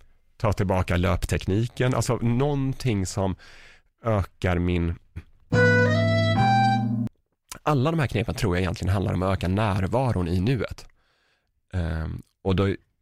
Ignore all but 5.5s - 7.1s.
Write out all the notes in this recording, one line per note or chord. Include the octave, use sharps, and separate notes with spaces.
G#2 E3 A#3 C#4 B4
D#5
E5
A#2 G#3 B3 G5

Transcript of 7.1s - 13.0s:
Alla de här knepen tror jag egentligen handlar om att öka närvaron i nuet. Um, och då,